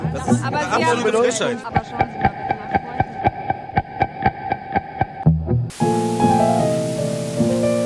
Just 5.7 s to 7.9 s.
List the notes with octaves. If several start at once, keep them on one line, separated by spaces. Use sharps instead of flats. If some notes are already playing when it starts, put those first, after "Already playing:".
A#2 F3 A3 G#5
A#2 F3 A3 G#5
G5
E5
F5
C3 E3 A3 D#5
C3 E3 A3 D5
A#2 F3 A#3 D5
C5
D5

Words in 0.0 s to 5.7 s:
Aber Sie haben Frechheit.